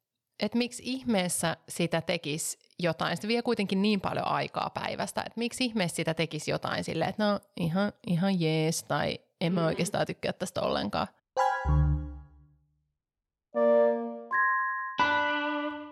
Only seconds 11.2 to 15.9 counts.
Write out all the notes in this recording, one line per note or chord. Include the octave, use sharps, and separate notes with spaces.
C5 G5 G#5 B5 F6 G#6
C#2 D3
A#3 D5
C6 G#6 A#6
D4 B5 F#6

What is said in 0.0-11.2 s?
et miksi ihmeessä sitä tekisi jotain, se vie kuitenkin niin paljon aikaa päivästä, että miksi ihmeessä sitä tekisi jotain silleen, että no ihan, ihan jees tai en mä oikeastaan tykkää tästä ollenkaan.